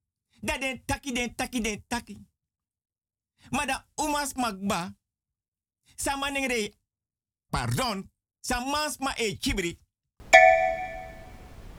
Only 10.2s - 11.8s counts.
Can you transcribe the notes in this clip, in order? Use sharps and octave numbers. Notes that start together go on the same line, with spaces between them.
E5 F#5 A6 C#7 D7